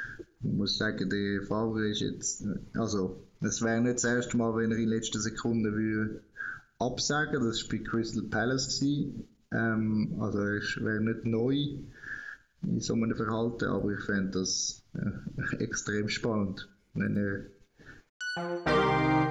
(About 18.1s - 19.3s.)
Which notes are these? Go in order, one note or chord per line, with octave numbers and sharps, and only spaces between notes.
F#6
F3
C2 D#3 G4 A#4 C6 D6